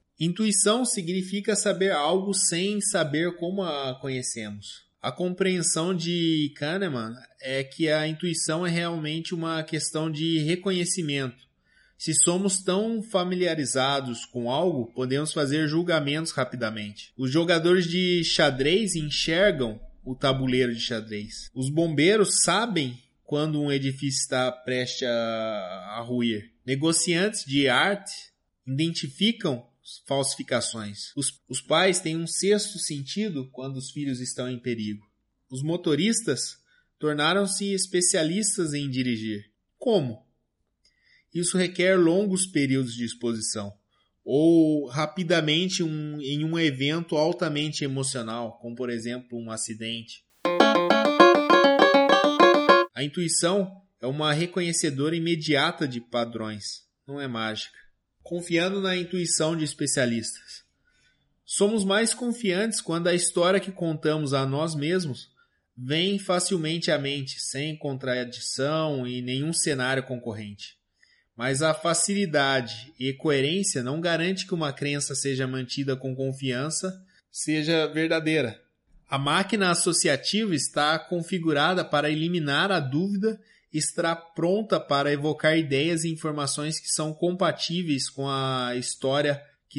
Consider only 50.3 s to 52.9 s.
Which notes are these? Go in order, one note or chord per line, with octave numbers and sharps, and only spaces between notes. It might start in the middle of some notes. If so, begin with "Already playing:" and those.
F3
A3 C#4
F3
A3 C#4
D4
F4 C#5
D4
F4 C#5
C#4
G4 C#5
C#4
G4 C#5
D4
F4 C#5
D4
F4 C#5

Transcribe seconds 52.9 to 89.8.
A intuição é uma reconhecedora imediata de padrões, não é mágica. Confiando na intuição de especialistas. Somos mais confiantes quando a história que contamos a nós mesmos vem facilmente à mente, sem contradição e nenhum cenário concorrente. Mas a facilidade e coerência não garante que uma crença seja mantida com confiança, seja verdadeira. A máquina associativa está configurada para eliminar a dúvida e está pronta para evocar ideias e informações que são compatíveis com a história que